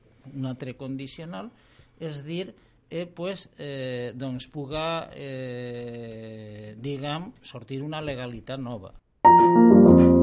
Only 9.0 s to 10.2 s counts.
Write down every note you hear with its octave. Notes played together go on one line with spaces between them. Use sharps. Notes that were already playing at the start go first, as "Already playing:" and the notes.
F3 A#5
F3
A#3
G2
F2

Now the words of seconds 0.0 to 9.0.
un altre condicional, és dir, eh, pues, eh, doncs puga, eh, diguem, sortir una legalitat nova.